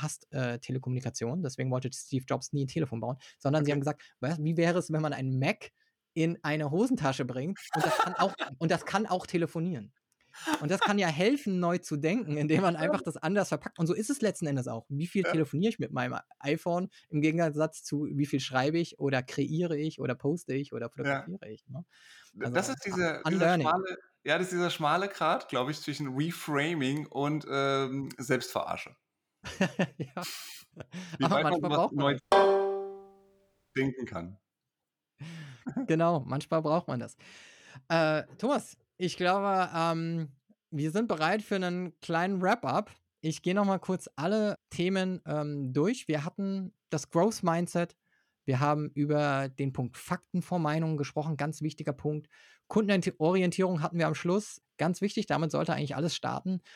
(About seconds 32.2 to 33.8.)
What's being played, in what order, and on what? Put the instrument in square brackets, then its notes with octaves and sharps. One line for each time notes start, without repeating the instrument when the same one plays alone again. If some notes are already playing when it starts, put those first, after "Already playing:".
[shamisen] G3